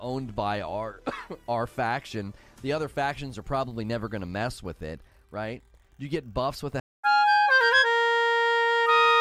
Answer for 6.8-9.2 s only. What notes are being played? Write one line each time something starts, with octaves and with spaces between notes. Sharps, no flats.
G#5 F6
G6
C5 G6
A#4 G6
C5 G#6
A#4
A#4 D#6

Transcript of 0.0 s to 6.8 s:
owned by our our faction. The other factions are probably never going to mess with it, right? You get buffs with the